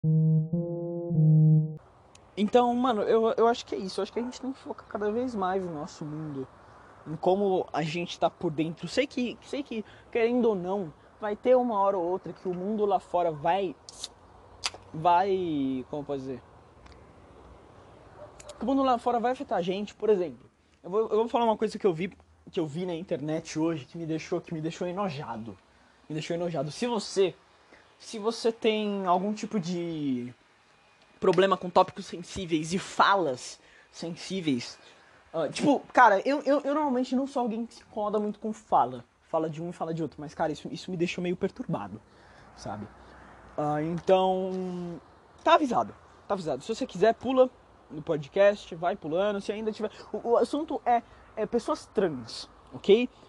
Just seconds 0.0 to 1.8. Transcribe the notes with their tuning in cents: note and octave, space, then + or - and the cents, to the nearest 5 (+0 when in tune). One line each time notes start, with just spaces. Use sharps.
D#3 +30
F3 -30
D#3 +0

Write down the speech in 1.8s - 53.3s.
então, mano, eu, eu acho que é isso. Eu acho que a gente tem que focar cada vez mais no nosso mundo. Em como a gente tá por dentro. Sei que, sei que, querendo ou não, vai ter uma hora ou outra que o mundo lá fora vai. Vai. Como eu posso dizer? O mundo lá fora vai afetar a gente, por exemplo. Eu vou, eu vou falar uma coisa que eu vi que eu vi na internet hoje que me deixou que me deixou enojado. Me deixou enojado. Se você se você tem algum tipo de problema com tópicos sensíveis e falas sensíveis, uh, tipo, cara, eu, eu, eu, normalmente não sou alguém que se incomoda muito com fala. Fala de um e fala de outro, mas cara, isso, isso me deixou meio perturbado, sabe? Uh, então, tá avisado, tá avisado. Se você quiser, pula no podcast, vai pulando. Se ainda tiver. O, o assunto é, é pessoas trans, ok?